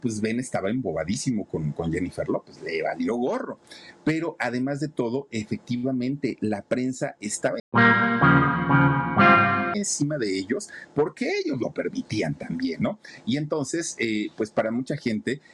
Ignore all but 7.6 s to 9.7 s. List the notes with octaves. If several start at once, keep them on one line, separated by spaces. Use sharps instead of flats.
A#2 G3 A#3
D#2 C#3 F3
D#2 C#3 F3
G#2 G3 C4 F4